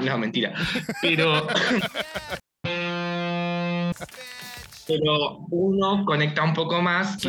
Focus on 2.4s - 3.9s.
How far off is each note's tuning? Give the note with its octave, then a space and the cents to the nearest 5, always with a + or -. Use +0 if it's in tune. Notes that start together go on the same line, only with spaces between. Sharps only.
F3 -10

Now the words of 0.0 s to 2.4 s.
No, mentira. Pero,